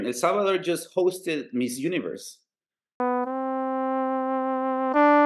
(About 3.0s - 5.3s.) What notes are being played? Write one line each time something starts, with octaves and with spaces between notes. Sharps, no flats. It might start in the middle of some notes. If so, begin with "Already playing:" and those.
Already playing: B3
C4
D4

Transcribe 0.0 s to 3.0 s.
El Salvador just hosted Miss Universe.